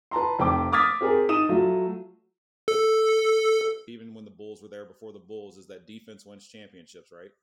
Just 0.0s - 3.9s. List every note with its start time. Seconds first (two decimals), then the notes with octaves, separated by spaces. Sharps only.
0.11 B4 A5 A#5 C6
0.39 F1 C4 G5 D6
0.72 D6 D#6 F6 G#6 A6 B6
1.01 C4 G4 G#4 A#4
1.29 D#4 D#6 D#7 E7
1.49 F#3 A3 F4
2.68 A4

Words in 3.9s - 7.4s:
Even when the Bulls were there before the Bulls is that defense wins championships right?